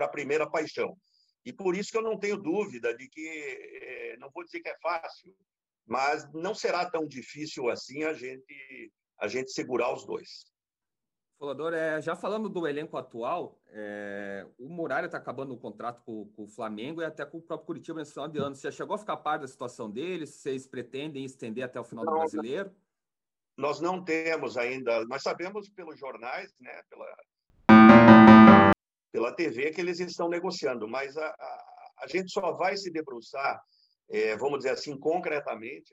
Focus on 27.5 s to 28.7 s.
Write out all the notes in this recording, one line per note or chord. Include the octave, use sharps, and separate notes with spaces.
A2
A#2
A2
A2
G2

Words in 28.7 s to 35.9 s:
pela TV, que eles estão negociando, mas a, a, a gente só vai se debruçar, é, vamos dizer assim, concretamente,